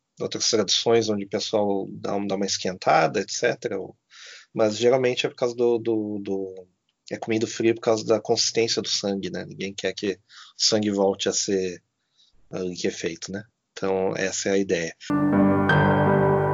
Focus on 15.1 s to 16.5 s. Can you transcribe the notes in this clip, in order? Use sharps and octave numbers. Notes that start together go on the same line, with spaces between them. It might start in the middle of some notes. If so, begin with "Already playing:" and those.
Already playing: G1 D4
G2
G1 G6
G3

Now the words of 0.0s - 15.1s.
outras tradições onde o pessoal dá, dá uma esquentada, etc. Mas geralmente é por causa do, do, do- é comido frio por causa da consistência do sangue, né? Ninguém quer que o sangue volte a ser ali que é feito, né? Então essa é a ideia.